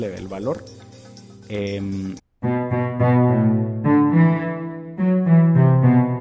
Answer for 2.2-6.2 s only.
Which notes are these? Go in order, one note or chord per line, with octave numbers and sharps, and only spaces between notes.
B2
B2
B2
A2
D3
E3
F#3
E3
C3
B2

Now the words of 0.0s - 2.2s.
le ve el valor. Em,